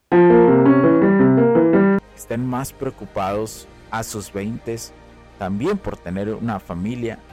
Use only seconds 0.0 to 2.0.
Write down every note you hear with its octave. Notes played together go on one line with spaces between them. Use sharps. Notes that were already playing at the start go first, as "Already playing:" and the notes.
F3
A#3
C3
C#4
E3
G3
C3
A#3
E3
G3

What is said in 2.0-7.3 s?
estén más preocupados a sus 20 también por tener una familia,